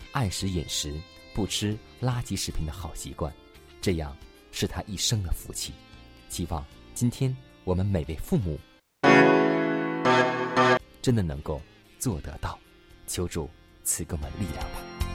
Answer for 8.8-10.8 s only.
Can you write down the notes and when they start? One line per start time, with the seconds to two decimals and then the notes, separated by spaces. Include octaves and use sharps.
9.03 C#3 E3 A3 C#4 F#4
10.05 B2
10.57 B2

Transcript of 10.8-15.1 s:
真的能够做得到。求主赐给我们力量吧。